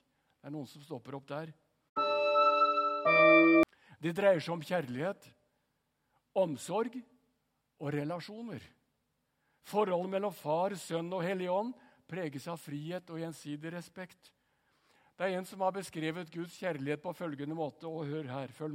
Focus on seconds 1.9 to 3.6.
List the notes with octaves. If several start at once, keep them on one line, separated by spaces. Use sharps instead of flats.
D4 G#4 E6
E3 D#5 D6